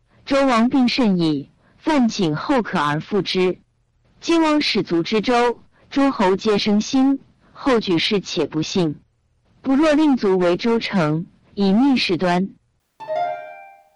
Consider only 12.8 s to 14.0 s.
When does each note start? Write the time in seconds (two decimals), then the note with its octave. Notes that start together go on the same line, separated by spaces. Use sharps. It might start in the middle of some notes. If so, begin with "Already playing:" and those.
13.00 A5
13.08 D#5
13.15 F5
13.23 G5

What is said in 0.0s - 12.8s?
：‘周王病甚矣，范请后可而复之。’今王使卒之周，诸侯皆生心，后举事且不信。不若令卒为周城，以密事端。